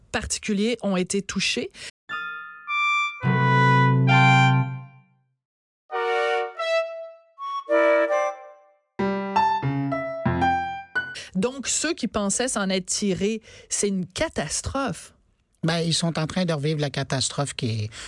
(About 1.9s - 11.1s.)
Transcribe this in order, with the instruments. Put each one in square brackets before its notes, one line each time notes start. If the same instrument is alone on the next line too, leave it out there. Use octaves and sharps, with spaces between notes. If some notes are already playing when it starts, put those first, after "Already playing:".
[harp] D#6 F6 A6
[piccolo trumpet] D6
[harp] C3 F#3 A3 [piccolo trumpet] B4
[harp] F5 A5 C6 [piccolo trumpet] G5
[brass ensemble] F#4 A#4 D5 F#5
E5
[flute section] C#6
E4 A#4 D5
C5 D5 G5 D6
[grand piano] G3
A5
C#3
E5
F2
G5
F#6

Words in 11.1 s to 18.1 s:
Donc, ceux qui pensaient s'en être tirés, c'est une catastrophe. Ben, ils sont en train de revivre la catastrophe qui est,